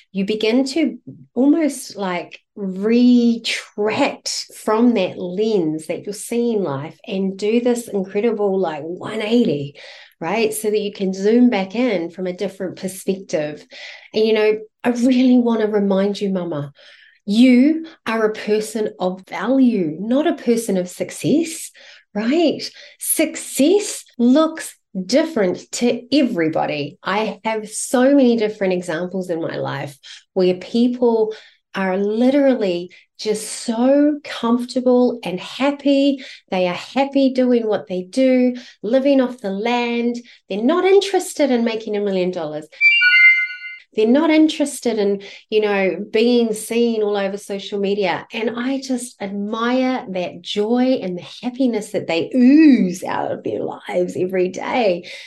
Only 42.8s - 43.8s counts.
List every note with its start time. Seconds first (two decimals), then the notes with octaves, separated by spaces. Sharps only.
42.81 D7
42.91 F7
43.01 F#6
43.12 C7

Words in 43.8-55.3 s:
They're not interested in, you know, being seen all over social media. And I just admire that joy and the happiness that they ooze out of their lives every day.